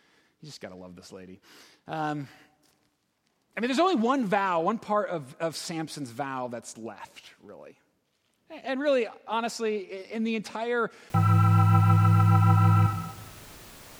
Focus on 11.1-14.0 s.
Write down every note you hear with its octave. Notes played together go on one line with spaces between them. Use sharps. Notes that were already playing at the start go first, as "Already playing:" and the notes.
G#2 E3 G5 B5 E6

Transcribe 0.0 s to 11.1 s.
You just got to love this lady. Um, I mean, there's only one vow, one part of, of Samson's vow that's left, really. And really, honestly, in the entire